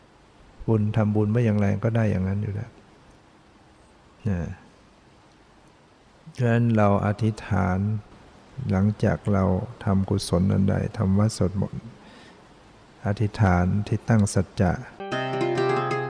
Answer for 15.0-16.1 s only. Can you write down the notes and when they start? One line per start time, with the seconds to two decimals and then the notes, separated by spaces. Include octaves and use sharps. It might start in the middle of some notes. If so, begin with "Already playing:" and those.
Already playing: G3 G5
15.12 C3 D#5
15.33 G3
15.41 F4
15.55 C3 G4
15.69 G#4
15.76 C4
15.91 G#4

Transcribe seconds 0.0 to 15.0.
บุญทำบุญไม่อย่างไรก็ได้อย่างนั้นอยู่แล้วนะฉะนั้นเราอธิษฐานหลังจากเราทำกุศลอันใดทำวัดสดมนอธิษฐานที่ตั้งสัจจะ